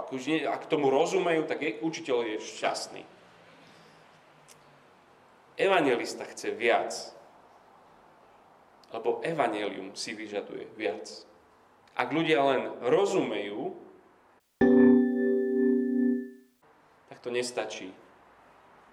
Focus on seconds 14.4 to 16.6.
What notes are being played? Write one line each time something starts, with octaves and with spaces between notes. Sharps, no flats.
B3 C#4 G4 A6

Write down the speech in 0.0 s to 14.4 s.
Ak, už nie, ak tomu rozumejú, tak je, učiteľ je šťastný. Evangelista chce viac. Lebo evanelium si vyžaduje viac. Ak ľudia len rozumejú,